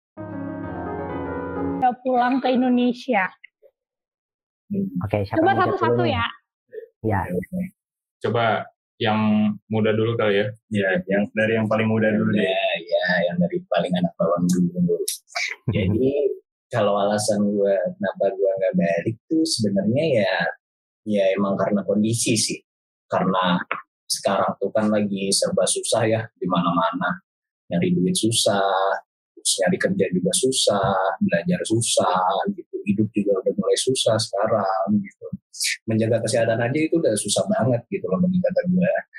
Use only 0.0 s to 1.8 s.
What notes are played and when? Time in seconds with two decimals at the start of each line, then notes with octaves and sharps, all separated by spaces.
0.17 G#2 F3 D#4
0.32 C#4
0.47 D#4
0.63 F2 D#3 F#3 D#4
0.75 F4
0.86 G#4
0.99 C#5
1.09 F2 C#3 F3 B4
1.25 A#4
1.40 A#4
1.56 F#2 C#3 F3 G#4